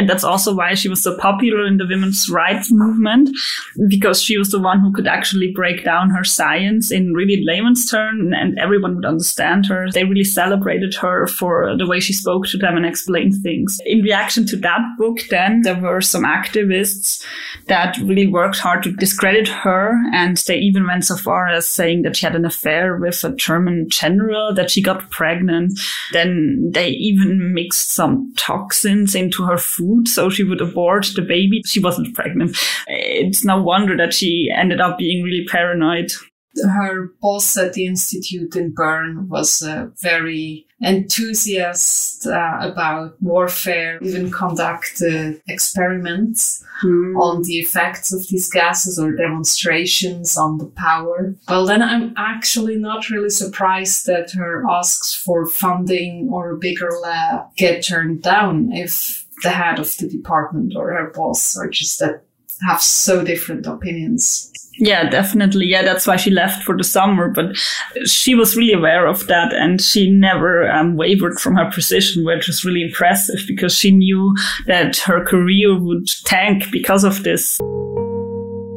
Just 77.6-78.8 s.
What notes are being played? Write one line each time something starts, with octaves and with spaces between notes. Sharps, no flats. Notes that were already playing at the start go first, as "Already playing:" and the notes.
Already playing: F2 C3 G3 G#4 A#4
G2 G3 A#3 A#4